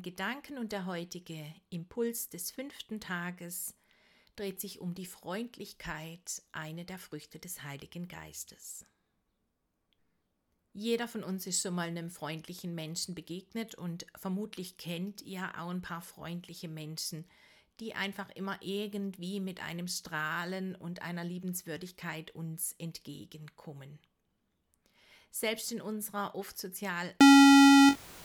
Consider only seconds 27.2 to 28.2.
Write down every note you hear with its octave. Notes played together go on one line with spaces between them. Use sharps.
C#4